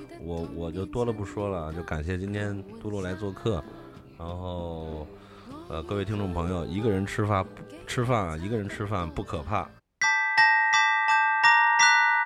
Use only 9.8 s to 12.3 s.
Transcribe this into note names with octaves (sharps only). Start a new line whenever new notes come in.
A5 D6 G6 B6
A5 D6 G6 A#6
A5 D6 G6 B6
A5 D6 G6
A#5 D6 F#6 A#6
A#5 D6 F#6 B6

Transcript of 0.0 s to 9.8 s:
我我就多了不说了，就感谢今天嘟噜来做客，然后呃各位听众朋友，一个人吃饭吃饭啊，一个人吃饭不可怕。